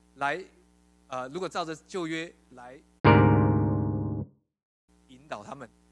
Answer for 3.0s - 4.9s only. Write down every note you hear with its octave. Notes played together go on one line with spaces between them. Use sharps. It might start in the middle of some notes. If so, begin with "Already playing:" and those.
D2 G#2 C3 A#4 D5